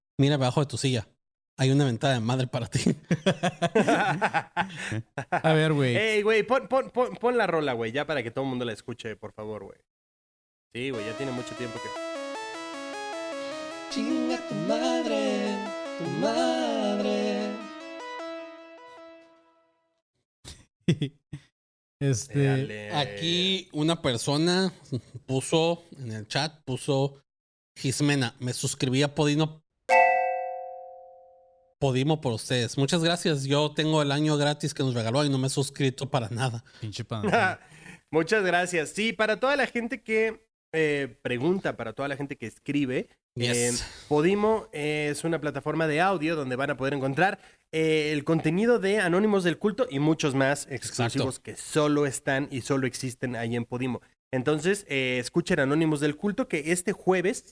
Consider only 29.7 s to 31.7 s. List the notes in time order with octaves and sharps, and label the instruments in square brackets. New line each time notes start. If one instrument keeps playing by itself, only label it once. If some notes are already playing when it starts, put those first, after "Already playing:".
[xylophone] C5 F5 F#5 A5 B6 E7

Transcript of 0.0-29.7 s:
mira abajo de tu silla. Hay una ventana de madre para ti. A ver, güey. hey, güey, pon, pon, pon, pon la rola, güey, ya para que todo el mundo la escuche, por favor, güey. Sí, güey, ya tiene mucho tiempo que... Chinga tu madre, tu madre. este. Dale. Aquí una persona puso en el chat, puso Jismena, me suscribí a Podino,